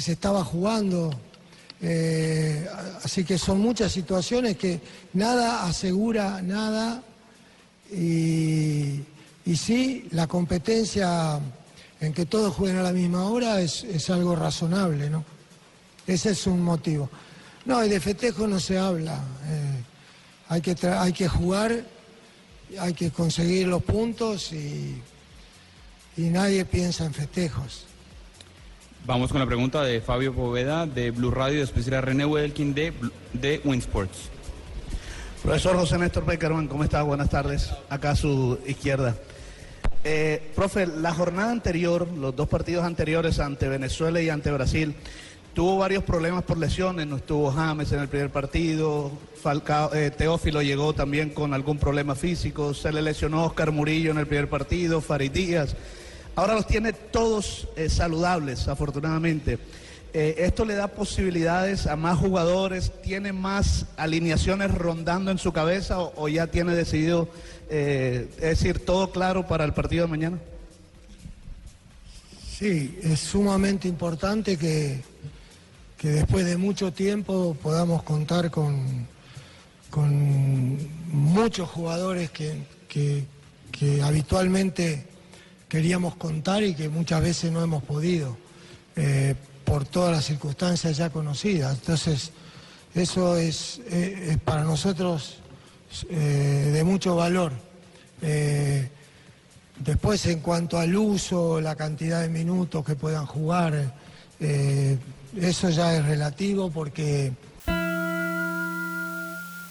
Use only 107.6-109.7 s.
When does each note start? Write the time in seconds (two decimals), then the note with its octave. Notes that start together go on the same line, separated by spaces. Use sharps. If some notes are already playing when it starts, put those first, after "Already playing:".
107.68 F3 E4 F6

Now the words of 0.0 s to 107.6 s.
se estaba jugando. Eh, así que son muchas situaciones que nada asegura nada y, y sí, la competencia en que todos jueguen a la misma hora es, es algo razonable, ¿no? Ese es un motivo. No, y de festejo no se habla. eh, hay, que hay que jugar, hay que conseguir los puntos y, y nadie piensa en festejos. Vamos con la pregunta de Fabio Poveda de Blue Radio, después irá René Wedelkin de, de Winsports. Profesor José Néstor Peckerman, ¿cómo está? Buenas tardes. Acá a su izquierda. Eh, profe, la jornada anterior, los dos partidos anteriores ante Venezuela y ante Brasil, tuvo varios problemas por lesiones. No estuvo James en el primer partido, Falcao, eh, Teófilo llegó también con algún problema físico, se le lesionó Oscar Murillo en el primer partido, Farid Díaz. Ahora los tiene todos eh, saludables, afortunadamente. Eh, esto le da posibilidades a más jugadores, tiene más alineaciones rondando en su cabeza o, ya tiene decidido, eh, es decir, todo claro para el partido de mañana. Sí, es sumamente importante que, que después de mucho tiempo podamos contar con, con muchos jugadores que- que habitualmente queríamos contar y que muchas veces no hemos podido, eh, por todas las circunstancias ya conocidas. Entonces, eso es, eh, para nosotros eh, de mucho valor. Después, en cuanto al uso, la cantidad de minutos que puedan jugar, eso ya es relativo porque